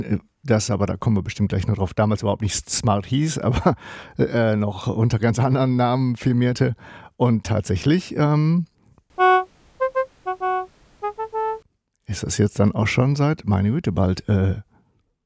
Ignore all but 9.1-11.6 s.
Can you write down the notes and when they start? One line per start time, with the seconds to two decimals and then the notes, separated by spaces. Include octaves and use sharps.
9.19 F#4
9.81 C5
9.96 C5
10.26 F#4
10.41 F#4
11.03 G#4
11.19 A4
11.34 A4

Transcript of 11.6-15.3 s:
ist das jetzt dann auch schon seit, meine Güte, bald äh,